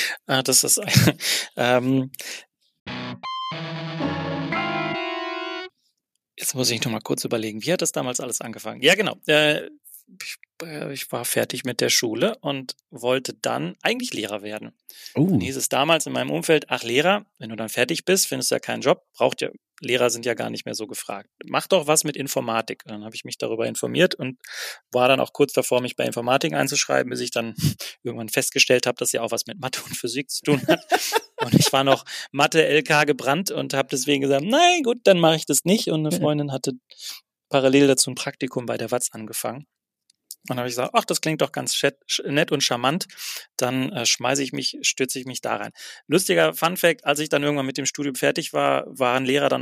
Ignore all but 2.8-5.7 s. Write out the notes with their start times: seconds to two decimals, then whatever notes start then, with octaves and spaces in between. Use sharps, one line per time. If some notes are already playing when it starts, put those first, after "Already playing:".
2.87 F#2 B2
3.25 C6
3.52 D#3 E3
4.00 F#2 C#4 D4
4.52 G#2 D#3 E4 F4 G5 E6 C7
4.94 F#4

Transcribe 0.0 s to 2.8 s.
Ah, das ist, ähm,